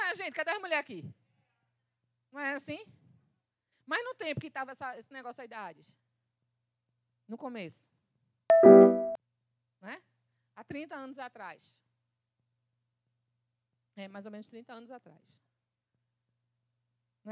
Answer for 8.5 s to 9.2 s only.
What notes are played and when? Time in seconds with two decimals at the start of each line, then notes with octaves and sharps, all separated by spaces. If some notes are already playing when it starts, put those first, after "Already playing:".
Already playing: E5
8.63 G3 B3 E4 G4